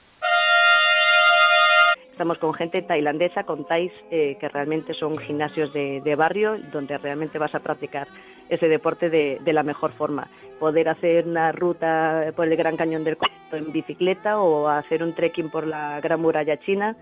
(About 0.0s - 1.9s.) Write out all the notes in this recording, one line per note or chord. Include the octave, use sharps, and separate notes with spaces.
D#5 F5